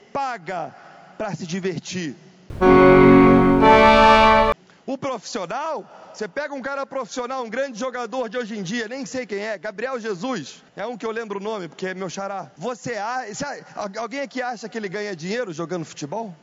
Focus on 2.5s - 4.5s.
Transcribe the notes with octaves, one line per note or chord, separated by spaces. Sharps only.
C#3 F#3 A#3
A3 A4 D5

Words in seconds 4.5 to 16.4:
O profissional, você pega um cara profissional, um grande jogador de hoje em dia, nem sei quem é, Gabriel Jesus, é um que eu lembro o nome, porque é meu xará. Você alguém aqui acha que ele ganha dinheiro jogando futebol?